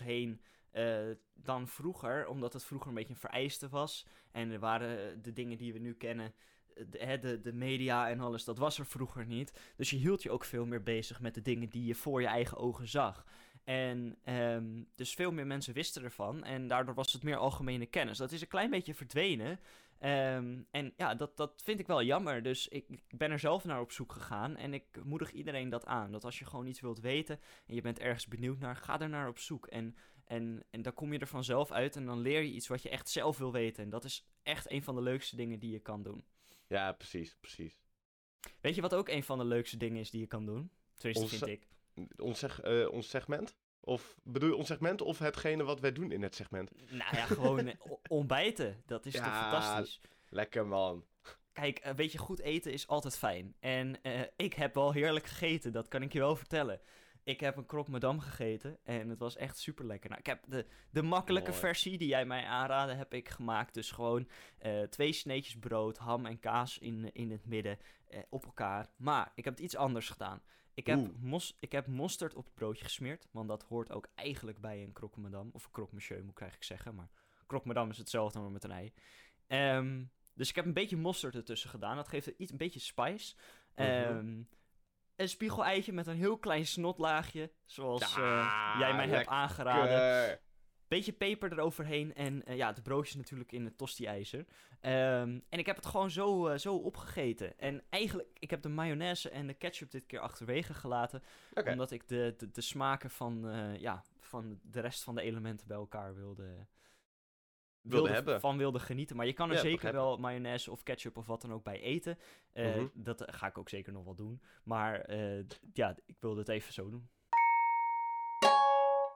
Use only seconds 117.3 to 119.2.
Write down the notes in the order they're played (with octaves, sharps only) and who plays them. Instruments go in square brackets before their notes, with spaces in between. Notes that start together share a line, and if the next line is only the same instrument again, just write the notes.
[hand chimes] A#5 C#7
[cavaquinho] C#5 G#5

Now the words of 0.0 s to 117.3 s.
heen uh, dan vroeger, omdat het vroeger een beetje een vereiste was. En er waren de dingen die we nu kennen, de, de, de, media en alles, dat was er vroeger niet. Dus je hield je ook veel meer bezig met de dingen die je voor je eigen ogen zag. En um, dus veel meer mensen wisten ervan. En daardoor was het meer algemene kennis. Dat is een klein beetje verdwenen. Um, en ja, dat, dat vind ik wel jammer. Dus ik, ik, ben er zelf naar op zoek gegaan. En ik moedig iedereen dat aan. Dat als je gewoon iets wilt weten en je bent ergens benieuwd naar, ga er naar op zoek. En, en, en dan kom je er vanzelf uit en dan leer je iets wat je echt zelf wil weten. En dat is echt een van de leukste dingen die je kan doen. Ja, precies, precies. Weet je wat ook een van de leukste dingen is die je kan doen? Tenminste, vind ik ons, uh, ons segment? Of bedoel je ons segment of hetgene wat wij doen in het segment? Nou ja, gewoon eh, ontbijten. Dat is toch fantastisch? Lekker man. Kijk, uh, weet je, goed eten is altijd fijn. En uh, ik heb wel heerlijk gegeten, dat kan ik je wel vertellen. Ik heb een croque madame gegeten en het was echt super lekker. Nou, ik heb de, de makkelijke versie die jij mij aanraadde, heb ik gemaakt. Dus gewoon uh, twee sneetjes brood, ham en kaas in, in het midden op elkaar. Maar ik heb het iets anders gedaan. Ik heb, mos, ik heb mosterd op het broodje gesmeerd. Want dat hoort ook eigenlijk bij een croque madame. Of een croque monsieur moet ik eigenlijk zeggen. Maar croque madame is hetzelfde, maar met een ei. Um, dus ik heb een beetje mosterd ertussen gedaan. Dat geeft iets, een beetje spice. Um, een spiegeleitje met een heel klein snotlaagje. Zoals uh, jij mij hebt aangeraden beetje peper eroverheen en uh, ja, de broodjes natuurlijk in het tosti-ijzer. Um, en ik heb het gewoon zo, uh, zo opgegeten. En eigenlijk, ik heb de mayonaise en de ketchup dit keer achterwege gelaten. Okay. Omdat ik de, de, de smaken van, uh, ja, van de rest van de elementen bij elkaar wilde, wilde, hebben. van wilde genieten. Maar je kan er ja, zeker wel mayonaise of ketchup of wat dan ook bij eten. Uh, -hmm. Dat ga ik ook zeker nog wel doen. Maar uh, ja, ik wilde het even zo doen.